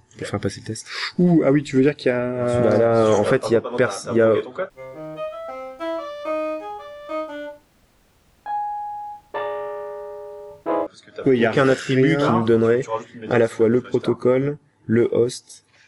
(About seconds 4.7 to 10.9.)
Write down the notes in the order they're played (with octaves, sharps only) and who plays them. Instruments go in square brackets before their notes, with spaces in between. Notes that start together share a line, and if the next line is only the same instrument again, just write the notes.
[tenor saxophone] C3
D#3
D#5
E5
C4
E4
D5
D#4
G#4
D5
D#4
D4
[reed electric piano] G#5
G#4 D5 A5 A#5 D6
D#4 E4 G#4 B4 C5 D5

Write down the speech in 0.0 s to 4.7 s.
Pour faire passer le test. Ouh, ah oui, tu veux dire qu'il y a... Bah là, en fait, il y a, pers- il y a